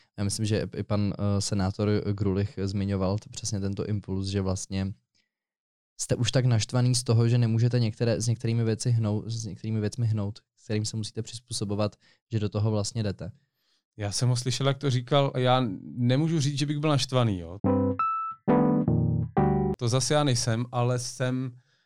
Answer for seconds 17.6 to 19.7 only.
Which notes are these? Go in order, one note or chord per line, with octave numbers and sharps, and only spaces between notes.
G2 C4 B4
E6
D#3 G3 A3 B3 D4
F2 A#2 D#3
D2 G3 F#4 G4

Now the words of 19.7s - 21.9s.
to zase já nejsem, ale jsem,